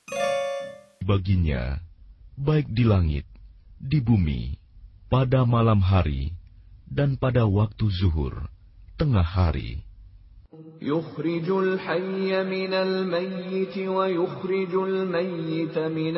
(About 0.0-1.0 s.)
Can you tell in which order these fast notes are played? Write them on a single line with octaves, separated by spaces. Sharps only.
D#6 C#5 F5 D5 C#6